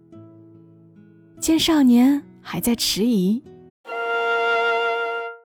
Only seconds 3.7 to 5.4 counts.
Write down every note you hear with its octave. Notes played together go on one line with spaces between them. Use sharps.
A#4 F5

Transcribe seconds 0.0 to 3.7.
见少年还在迟疑，